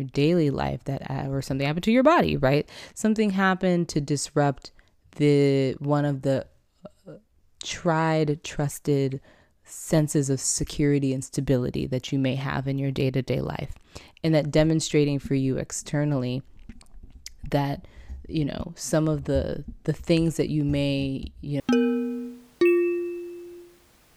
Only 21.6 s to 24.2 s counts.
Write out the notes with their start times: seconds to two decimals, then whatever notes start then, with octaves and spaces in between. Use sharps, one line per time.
21.69 B3 A#4
22.61 F4 E7